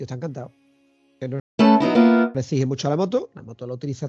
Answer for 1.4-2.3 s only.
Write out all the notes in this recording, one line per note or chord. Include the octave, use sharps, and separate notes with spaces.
A3 C#4 A4 B4 A5
F#3 B3 D#4 E4
A#3 B3 E4 F4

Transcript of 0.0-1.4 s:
tío está encantado. Que no